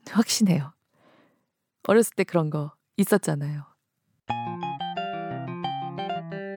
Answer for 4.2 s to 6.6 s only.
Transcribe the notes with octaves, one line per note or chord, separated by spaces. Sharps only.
A#2 G#5
F3
C#3 G#5
F3 G5
G3 F5
E3
C3
F3
C#3 G5
F3
G3 G5
F5
E3
G3